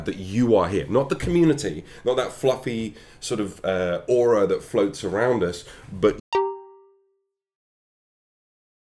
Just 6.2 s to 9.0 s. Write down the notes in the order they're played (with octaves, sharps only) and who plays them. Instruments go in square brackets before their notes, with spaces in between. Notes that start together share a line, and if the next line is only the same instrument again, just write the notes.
[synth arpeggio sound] G4 A#5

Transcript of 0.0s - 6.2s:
that you are here. Not the community not that fluffy sort of uh, aura that floats around us but